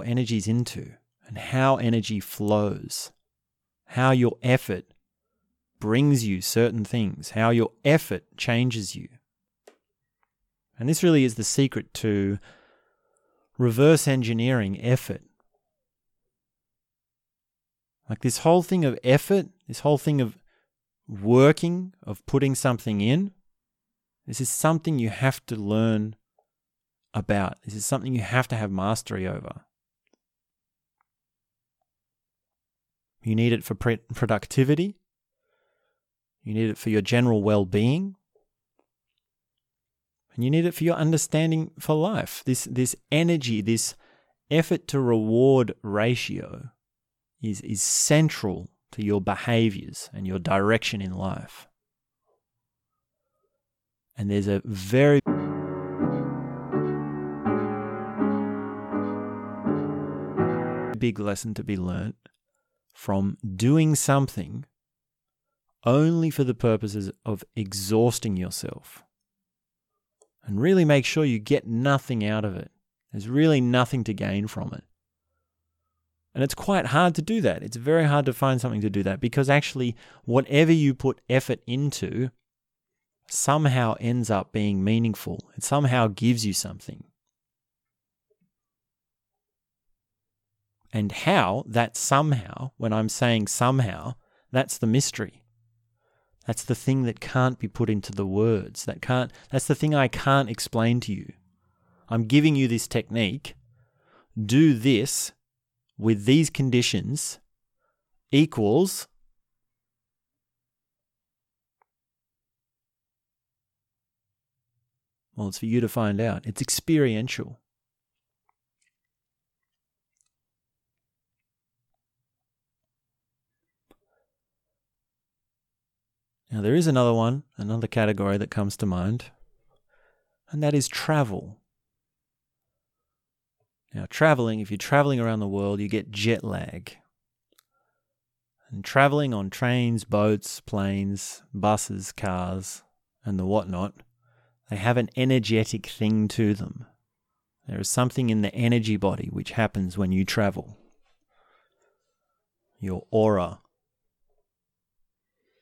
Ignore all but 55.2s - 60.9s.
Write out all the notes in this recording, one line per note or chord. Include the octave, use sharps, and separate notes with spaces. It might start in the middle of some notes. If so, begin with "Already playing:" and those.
G#1 F#2 D3 F#3
C#2 C#3 E3 B3 D4
D2 D3 A3 D4 F#4
A2 G#3 D4 F#4
G#2 G#3 C#4
G#2 G#3 B3 D4
G#1 F#2 D3 G#3
B1 A2 E3 B3 F#4